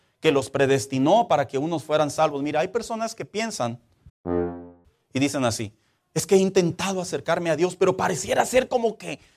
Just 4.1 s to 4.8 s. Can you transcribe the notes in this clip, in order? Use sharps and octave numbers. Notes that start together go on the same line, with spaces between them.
F2